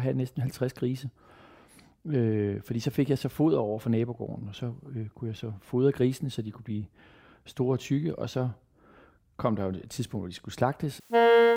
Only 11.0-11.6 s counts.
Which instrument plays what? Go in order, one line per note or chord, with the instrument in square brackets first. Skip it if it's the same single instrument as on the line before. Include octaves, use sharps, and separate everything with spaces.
[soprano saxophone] A#3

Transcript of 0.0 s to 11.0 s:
at have næsten 50 grise. Øh, fordi så fik jeg så foder over for nabogården, og så øh, kunne jeg så fodre grisene, så de kunne blive store og tykke, og så kom der jo et tidspunkt, hvor de skulle slagtes,